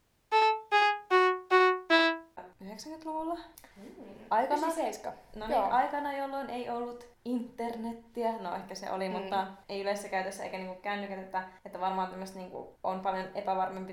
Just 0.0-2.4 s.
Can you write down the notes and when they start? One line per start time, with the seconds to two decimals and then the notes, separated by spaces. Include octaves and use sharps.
0.32 A4
0.72 G#4
1.11 F#4
1.51 F#4
1.90 E4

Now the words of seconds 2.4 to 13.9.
90-luvulla. Mm. Aikana, 97. No niin, aikana, jolloin ei ollut internettiä, no ehkä se oli, mm. mutta ei yleisessä käytössä eikä niinku kännykät, että, että varmaan tämmöistä niinku on paljon epävarmempi